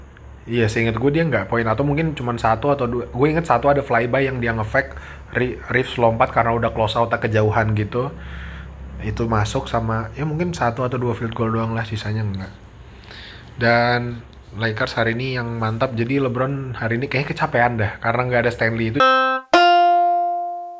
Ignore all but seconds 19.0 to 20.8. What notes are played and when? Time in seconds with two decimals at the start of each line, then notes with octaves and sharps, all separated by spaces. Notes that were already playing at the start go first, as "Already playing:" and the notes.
Already playing: C4
19.54 F4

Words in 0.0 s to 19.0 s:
Iya, seingat gue dia nggak poin atau mungkin cuma satu atau dua. Gue inget satu ada flyby yang dia ngefake Reeves lompat karena udah close out kejauhan gitu. Itu masuk sama ya mungkin satu atau dua field goal doang lah, sisanya enggak. Dan Lakers hari ini yang mantap. Jadi LeBron hari ini kayaknya kecapean dah karena nggak ada Stanley itu.